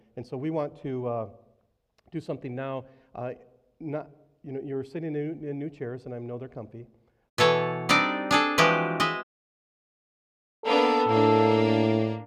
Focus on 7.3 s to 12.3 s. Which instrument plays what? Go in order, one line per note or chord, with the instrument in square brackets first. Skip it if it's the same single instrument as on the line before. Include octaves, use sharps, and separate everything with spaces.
[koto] B2 E3 A4 C#5
G3 C4 D4 D#4 D5
D4 G#4 A4
E3 F3 G#3 F#4 G4
G#3 D#5 E5
[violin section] A#3 B3 D4 [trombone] A4
[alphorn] A2 [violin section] A#3 D4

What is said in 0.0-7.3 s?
and so we want to uh, do something now. Uh, not, you know, you're sitting in, in new chairs, and I know they're comfy,